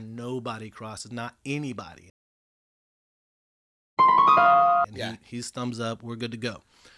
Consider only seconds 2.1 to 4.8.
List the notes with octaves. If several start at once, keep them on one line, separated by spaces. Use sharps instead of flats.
C6
B5
C#6
D#6
F5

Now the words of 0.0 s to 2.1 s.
Nobody crosses, not anybody.